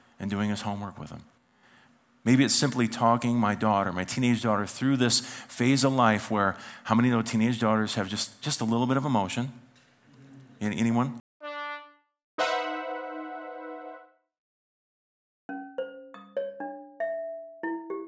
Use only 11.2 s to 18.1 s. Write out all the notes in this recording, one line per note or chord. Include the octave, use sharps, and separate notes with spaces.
D4
D#4 B4 C5 E5 F#5
C#4
C5
D#6
C#5
D4
E5
E4
G4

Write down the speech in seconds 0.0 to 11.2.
and doing his homework with him. Maybe it's simply talking my daughter, my teenage daughter, through this phase of life where how many know teenage daughters have just, just a little bit of emotion? Anyone?